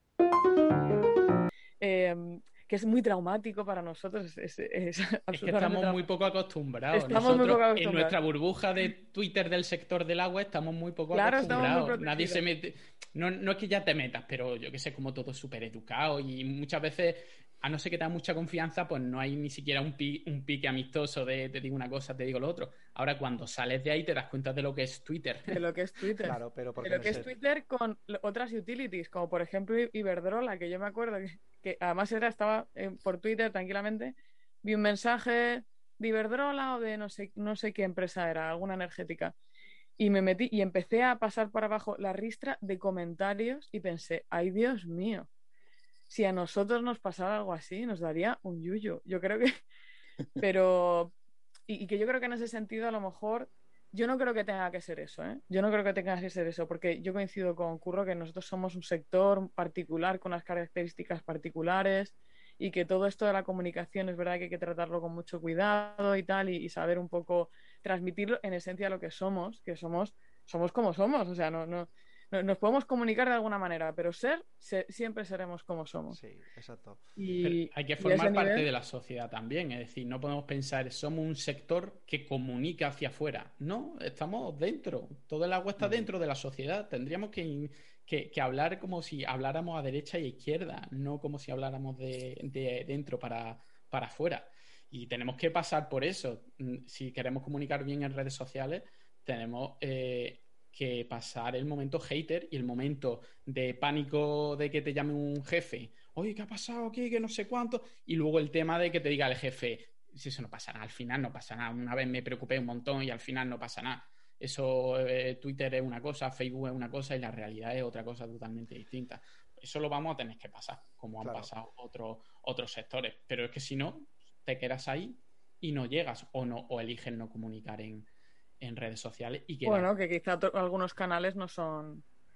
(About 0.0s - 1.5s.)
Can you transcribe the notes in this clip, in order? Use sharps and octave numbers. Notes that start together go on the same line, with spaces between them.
F4
C6
F#4
D#4
D2
G#3
A#4
F#4
A#1